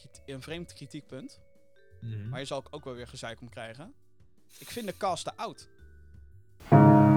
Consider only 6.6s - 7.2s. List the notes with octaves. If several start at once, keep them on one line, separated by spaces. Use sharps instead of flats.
G#2 C#3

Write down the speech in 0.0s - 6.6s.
een vreemd kritiekpunt. Mhm. Maar je zal ik ook wel weer gezeik om krijgen. Ik vind de cast te oud.